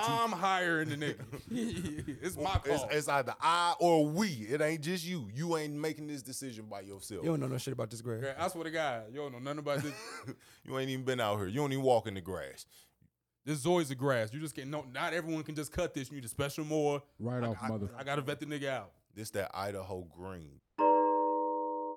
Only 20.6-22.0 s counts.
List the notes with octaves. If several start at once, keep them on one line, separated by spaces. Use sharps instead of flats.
D#4 G#4 B4 D5 A#5 C6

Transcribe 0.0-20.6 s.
I'm hiring the nigga. it's my It's, call. it's either I or we. It ain't just you. You ain't making this decision by yourself. You don't know no shit about this grass. I swear to God, you don't know nothing about this. You ain't even been out here. You don't even walk in the grass. This is always a grass. You just can't. No, not everyone can just cut this. You need a special more. Right off, mother. I gotta vet the nigga out. This that Idaho green.